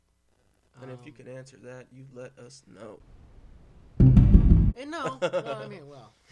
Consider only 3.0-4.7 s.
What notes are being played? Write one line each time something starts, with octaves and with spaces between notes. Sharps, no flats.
C3
D3
E3
E3